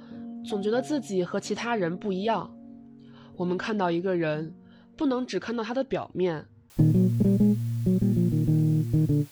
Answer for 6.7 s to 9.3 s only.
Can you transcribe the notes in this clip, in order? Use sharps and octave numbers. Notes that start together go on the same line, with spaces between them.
A#2 D#3
F#3
G#3
G3
G#3
F#3
A#2 G3
F3
D#3
D#3
D#3
D3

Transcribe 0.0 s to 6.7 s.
总觉得自己和其他人不一样。我们看到一个人，不能只看到他的表面，